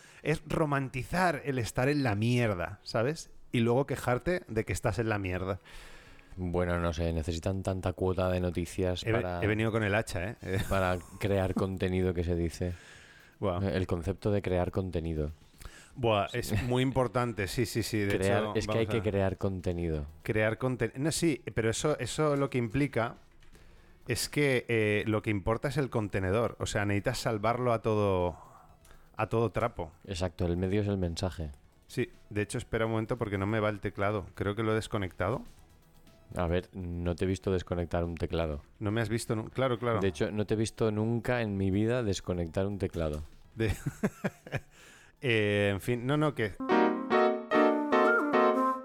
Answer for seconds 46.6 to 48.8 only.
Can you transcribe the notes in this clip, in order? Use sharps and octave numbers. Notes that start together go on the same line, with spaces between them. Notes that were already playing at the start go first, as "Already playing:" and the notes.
Already playing: C4
G3 A#3 D#4 F#4
A#3 F#4 A4 D#5
A#3 D4 F#4 A4 D#5
A#3 C4 F#4 A4 D#5
A#4
D4
A#3 C4 F#4 A4 D#5
C4